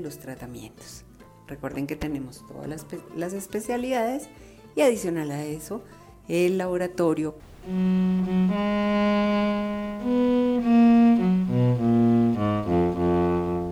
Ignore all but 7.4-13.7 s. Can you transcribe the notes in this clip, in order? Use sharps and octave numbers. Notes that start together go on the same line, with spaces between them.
F#3
F#3
G#3
B3
A#3
F#3
B2
A#2
G#2
F2
F2